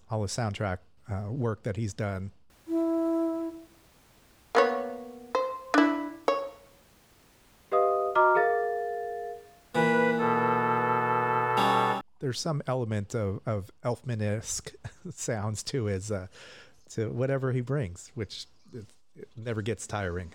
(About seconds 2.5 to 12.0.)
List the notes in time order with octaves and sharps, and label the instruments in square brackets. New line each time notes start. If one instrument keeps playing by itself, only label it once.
[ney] E4
[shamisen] A#3 B3 C#5
C5
D4 E4
C#5
[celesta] G4 B4 D#5 F5 D#6
F#4 D#5 A#5 D6 F6
G#4 A#4 F5 A6
[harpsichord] A#2 E3 [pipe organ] B4
[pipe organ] B2 A4
[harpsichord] G3 C#4 D#4